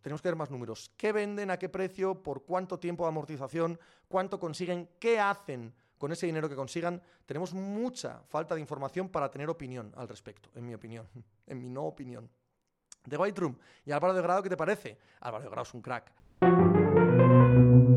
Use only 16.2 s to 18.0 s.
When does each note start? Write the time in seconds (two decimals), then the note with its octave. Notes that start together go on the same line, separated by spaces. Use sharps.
16.42 F3 F#4
16.59 G2 G4
16.75 D3 G#4
16.86 A4
16.91 F3
16.97 A#4
17.07 B2 B4
17.19 C5
17.25 B2
17.30 C5
17.40 C#2 B4
17.56 B2
17.73 C3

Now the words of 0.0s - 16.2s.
Tenemos que ver más números. ¿Qué venden? ¿A qué precio? ¿Por cuánto tiempo de amortización? ¿Cuánto consiguen? ¿Qué hacen con ese dinero que consigan? Tenemos mucha falta de información para tener opinión al respecto, en mi opinión. En mi no opinión. The White Room. ¿Y Álvaro de Grado qué te parece? Álvaro de Grado es un crack.